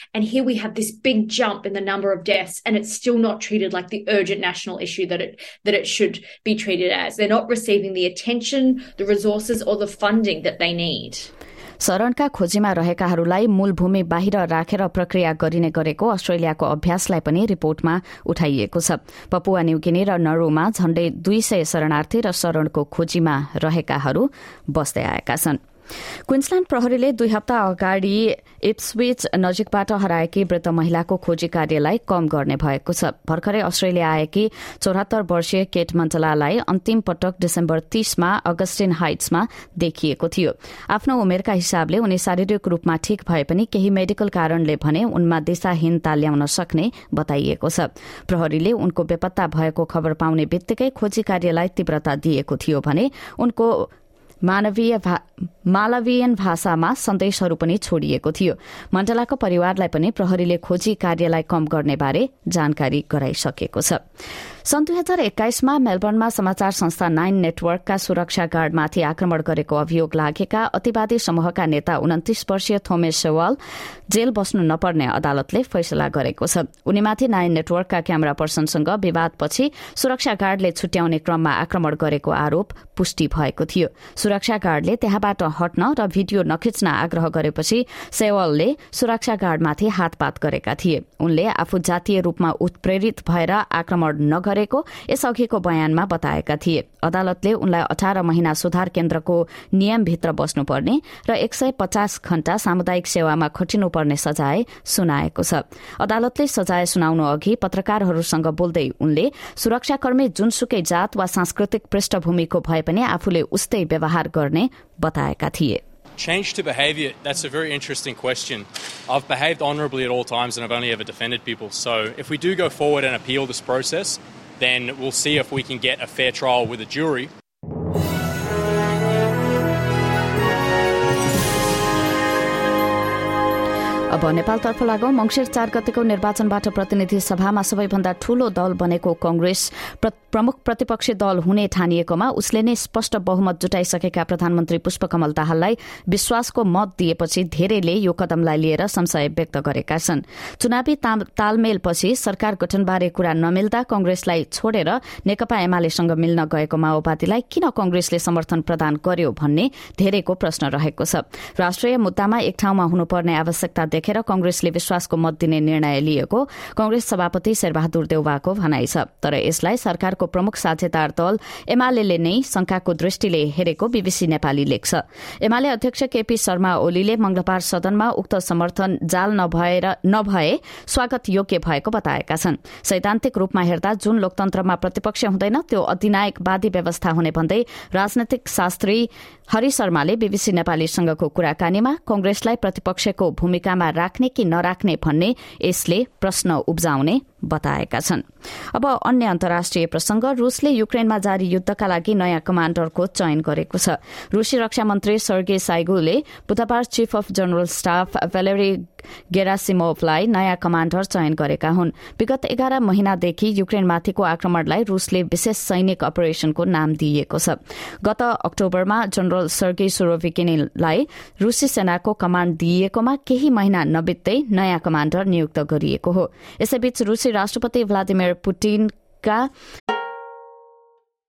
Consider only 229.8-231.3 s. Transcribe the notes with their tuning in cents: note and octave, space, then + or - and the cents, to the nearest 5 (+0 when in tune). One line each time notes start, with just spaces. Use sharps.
A#4 +0 C#5 -35 G5 +0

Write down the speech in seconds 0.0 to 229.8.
And here we have this big jump in the number of deaths, and it's still not treated like the urgent national issue that it that it should be treated as. They're not receiving the attention, the resources, or the funding that they need. शरणका खोजीमा रहेकाहरूलाई मूल भूमि बाहिर राखेर प्रक्रिया गरिने गरेको अस्ट्रेलियाको अभ्यासलाई पनि रिपोर्टमा उठाइएको छ। पपुवा न्युगिनी र नरोमा झण्डै दुई सय शरणार्थी र शरणको खोजीमा रहेकाहरू बस्दै आएका छनृ। क्विन्सल्याण्ड प्रहरीले दुई हप्ता अगाडि इप्सविच नजिकबाट हराएकी वृद्ध महिलाको खोजी कार्यलाई कम गर्ने भएको छ। भर्खरै अस्ट्रेलिया आएकी चौरात्तर वर्षीय केट मण्डलालाई अन्तिम पटक डिसेम्बर तीसमा अगस्टिन हाइट्समा देखिएको थियो। आफ्नो उमेरका हिसाबले उनी शारीरिक रूपमा ठिक भए पनि केही मेडिकल कारणले भने उनमा दिशाहीनता ल्याउन सक्ने बताइएको छ। प्रहरीले उनको बेपत्ता भएको खबर पाउने बित्तिकै खोजी कार्यलाई तीव्रता दिएको थियो भने उनको मानवीय मालवीयन भाषामा सन्देशहरू पनि छोडिएको थियो। मण्डलाको परिवारलाई पनि प्रहरीले खोजी कार्यलाई कम गर्ने बारे जानकारी गराइसकेको छ। सन् दुई हजार एक्काइसमा मेलबर्नमा समाचार संस्था नाइन नेटवर्कका सुरक्षा गार्डमाथि आक्रमण गरेको अभियोग लागेका अतिवादी समूहका नेता उन्तिस वर्षीय थोमेस सेवाल जेल बस्नु नपर्ने अदालतले फैसला गरेको छ। उनीमाथि नाइन नेटवर्कका क्यामेरा पर्सनसँग विवादपछि सुरक्षा गार्डले छुट्याउने क्रममा आक्रमण गरेको आरोप पुष्टि भएको थियो। सुरक्षा गार्डले त्यहाँबाट हट्न र भिडियो नखिच्न आग्रह गरेपछि सेवलले सुरक्षा गार्डमाथि हातपात गरेका थिए। उनले आफू जातीय रूपमा उत्प्रेरित भएर आक्रमण नगरेको यसअघिको बयानमा बताएका थिए अदालतले उनलाई अठार महिना सुधार केन्द्रको नियमभित्र बस्नुपर्ने र एक सय पचास घण्टा सामुदायिक सेवामा खटिनुपर्ने सजाय सुनाएको छ अदालतले सजाय सुनाउनु अघि पत्रकारहरूसँग बोल्दै उनले सुरक्षाकर्मी जुनसुकै जात वा सांस्कृतिक पृष्ठभूमिको भए पनि आफूले उस्तै व्यवहार गर्ने बताएका थिए Change to behaviour, that's a very interesting question. I've behaved honourably at all times and I've only ever defended people. So if we do go forward and appeal this process, then we'll see if we can get a fair trial with a jury. अब नेपालतर्फ लागौं मंगिर चार गतेको निर्वाचनबाट प्रतिनिधि सभामा सबैभन्दा ठूलो दल बनेको कंग्रेस प्रमुख प्रतिपक्षी दल हुने ठानिएकोमा उसले नै स्पष्ट बहुमत जुटाइसकेका प्रधानमन्त्री पुष्पकमल दाहाललाई विश्वासको मत दिएपछि धेरैले यो कदमलाई लिएर संशय व्यक्त गरेका छन्। चुनावी तालमेलपछि सरकार गठनबारे कुरा नमिल्दा कंग्रेसलाई छोडेर नेकपा एमालेसँग मिल्न गएको माओवादीलाई किन कंग्रेसले समर्थन प्रदान गर्यो भन्ने धेरैको प्रश्न रहेको छ। राष्ट्रिय मुद्दामा एक ठाउँमा हुनुपर्ने आवश्यकता देखेर कंग्रेसले विश्वासको मत दिने निर्णय लिएको कंग्रेस सभापति शेरबहादुर देउवाको भनाइ छ। तर यसलाई सरकारको प्रमुख साझेदार दल एमाले नै शंकाको दृष्टिले हेरेको बीबीसी नेपाली लेख्छ। एमाले अध्यक्ष केपी शर्मा ओलीले मंगलबार सदनमा उक्त समर्थन जाल नभए स्वागत योग्य भएको बताएका छन्। सैद्धान्तिक रूपमा हेर्दा जुन लोकतन्त्रमा प्रतिपक्ष हुँदैन त्यो अधिनायकवादी व्यवस्था हुने भन्दै राजनैतिक शास्त्री हरि शर्माले बीबीसी नेपालीसँगको कुराकानीमा कंग्रेसलाई प्रतिपक्षको भूमिकामा राख्ने कि नराख्ने भन्ने यसले प्रश्न उब्जाउने बताएका छन्। अब अन्य अन्तर्राष्ट्रिय प्रसंग रूसले युक्रेनमा जारी युद्धका लागि नयाँ कमाण्डरको चयन गरेको छ। रूसी रक्षा मन्त्री सर्गे साइगुले बुधबार chief of general staff Valery गेरासिमोभलाई नयाँ कमाण्डर चयन गरेका हुन्। विगत एघार महिनादेखि युक्रेनमाथिको आक्रमणलाई रूसले विशेष सैनिक अपरेशनको नाम दिइएको छ। गत अक्टोबरमा जनरल सर्गे सुरोभिकिनीलाई रूसी सेनाको कमाण्ड दिइएकोमा केही महिना नबित्दै नयाँ कमाण्डर नियुक्त गरिएको हो। यसैबीच रूसी राष्ट्रपति भ्लादिमिर पुटिनका